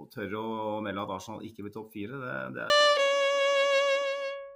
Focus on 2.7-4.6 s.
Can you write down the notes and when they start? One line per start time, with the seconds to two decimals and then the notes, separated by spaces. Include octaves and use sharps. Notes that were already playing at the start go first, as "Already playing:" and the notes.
Already playing: D5
2.99 C#5